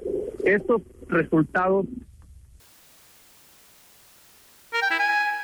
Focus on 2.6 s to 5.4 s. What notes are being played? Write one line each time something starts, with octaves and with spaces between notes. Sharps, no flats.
A#4
G5
E4
G#5